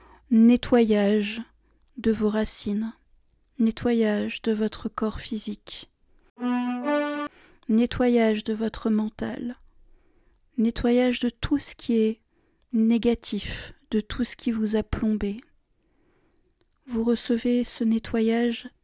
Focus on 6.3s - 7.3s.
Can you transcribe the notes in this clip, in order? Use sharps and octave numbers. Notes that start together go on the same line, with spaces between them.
B3
D4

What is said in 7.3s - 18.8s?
nettoyage de votre mental, nettoyage de tout ce qui est négatif, de tout ce qui vous a plombé, vous recevez ce nettoyage